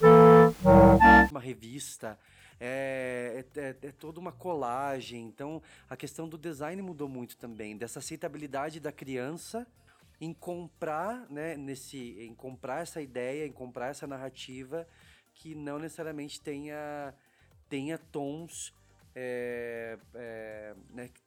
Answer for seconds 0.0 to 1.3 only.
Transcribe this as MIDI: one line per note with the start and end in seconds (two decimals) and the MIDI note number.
0.03 0.44 52
0.03 0.44 58
0.03 0.44 69
0.62 0.94 36
0.62 0.94 45
0.62 0.94 51
0.62 0.94 54
1.01 1.20 36
1.01 1.20 58
1.01 1.20 61
1.01 1.20 81